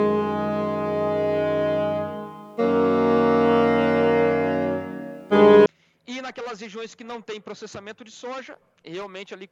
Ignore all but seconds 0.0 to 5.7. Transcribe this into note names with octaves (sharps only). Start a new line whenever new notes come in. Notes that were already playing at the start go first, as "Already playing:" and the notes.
Already playing: F#2 D#3 G#3
F#2 D#3 F#3 A#3
G2 D#3 G#3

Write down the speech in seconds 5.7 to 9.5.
e naquelas regiões que não tem processamento de soja, realmente